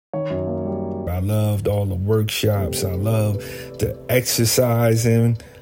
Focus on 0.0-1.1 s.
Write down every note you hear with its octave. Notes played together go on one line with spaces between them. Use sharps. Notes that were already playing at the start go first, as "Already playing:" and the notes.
D#3 C#5
F#2
A#3
G3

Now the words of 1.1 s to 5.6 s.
I loved all the workshops. I love the exercising.